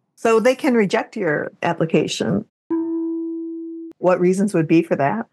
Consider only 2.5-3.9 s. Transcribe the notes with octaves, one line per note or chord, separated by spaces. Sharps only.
E4